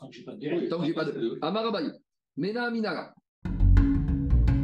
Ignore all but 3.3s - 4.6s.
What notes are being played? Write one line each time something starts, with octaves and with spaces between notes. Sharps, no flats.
F#1
F#1
C#4
D3
C#2
A#1
C#3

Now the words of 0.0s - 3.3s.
Tant que j'ai pas d'aide. Tant que j'ai pas de. Amar Abaye. Mena.